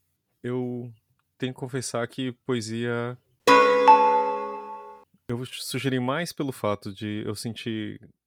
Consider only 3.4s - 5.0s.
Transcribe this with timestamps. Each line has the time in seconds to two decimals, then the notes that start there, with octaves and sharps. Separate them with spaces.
3.47 G#3 C#4 B4
3.88 A5